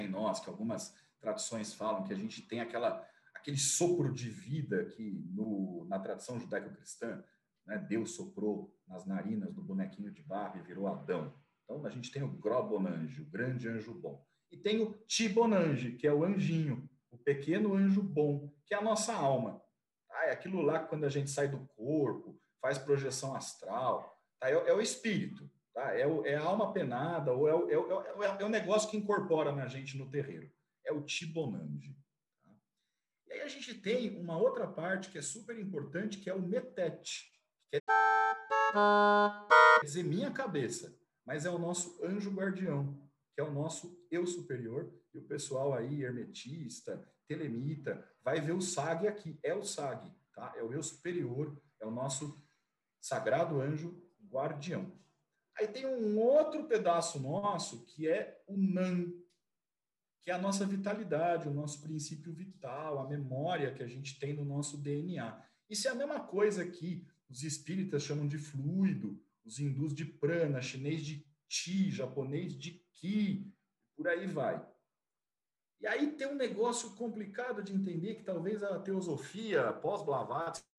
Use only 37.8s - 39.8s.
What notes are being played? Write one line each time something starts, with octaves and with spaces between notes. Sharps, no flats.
A4 G5
A4 C#5
G#3
A#4 B4 D#5 C#6